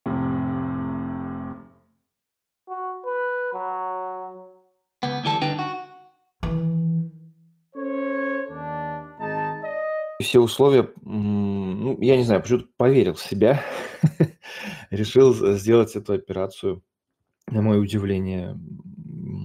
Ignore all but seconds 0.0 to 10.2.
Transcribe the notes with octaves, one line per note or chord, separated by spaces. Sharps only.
F1 A2 C3
F#4
B4
F#3
C#2 B3
D2 E3 G3 A4
G2 D3 D4 D#4 B4 G5
F#4
D#3 E3
C#4 A4 C5 C#5
D#2 D4
G#1 G#3 D#4 A5
D5 D#5